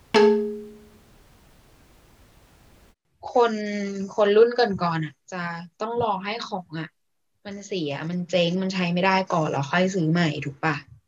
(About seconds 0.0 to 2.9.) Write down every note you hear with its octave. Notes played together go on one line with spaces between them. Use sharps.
A3 G#4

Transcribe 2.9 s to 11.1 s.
คนคนรุ่นก่อนๆอะ จะต้องรอให้ของอะมันเสียมันเจ๊งมันใช้ไม่ได้ก่อนแล้วค่อยซื้อใหม่ถูกปะ